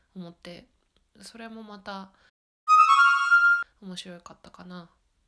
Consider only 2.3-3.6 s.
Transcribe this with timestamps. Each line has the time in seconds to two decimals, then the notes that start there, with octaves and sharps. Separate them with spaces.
2.68 D#6
2.78 E6
2.88 C#6
2.98 F6